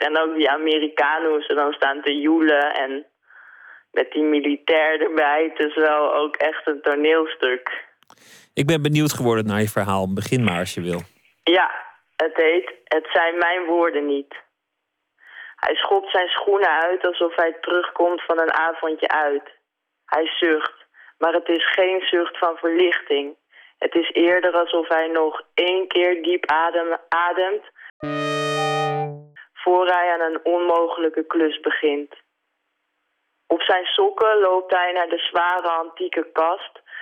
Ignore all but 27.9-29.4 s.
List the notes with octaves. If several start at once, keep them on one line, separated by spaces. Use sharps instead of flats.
D3 D#5
G5